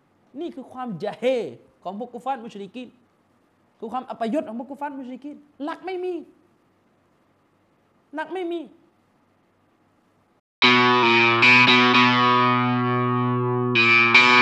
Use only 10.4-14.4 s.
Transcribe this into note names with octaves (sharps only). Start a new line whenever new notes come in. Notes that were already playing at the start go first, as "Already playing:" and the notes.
B2
A#2
B2
B2
B2
A#2
B2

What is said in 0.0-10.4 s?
นี่คือความยะเฮของพวกกุฟานมุชริกินคือความอัปยศของพวกกุฟานมุชริกินหลักไม่มีหลักไม่มี